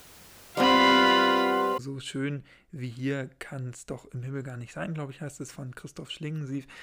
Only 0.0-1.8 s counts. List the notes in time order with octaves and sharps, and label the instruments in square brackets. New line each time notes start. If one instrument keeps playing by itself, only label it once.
[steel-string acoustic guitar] G3 B3 C4 [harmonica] F4 F#5 [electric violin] F5 B5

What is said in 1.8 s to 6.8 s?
so schön wie hier kann es doch im Himmel gar nicht sein, glaube ich, heißt es von Christoph Schlingensief.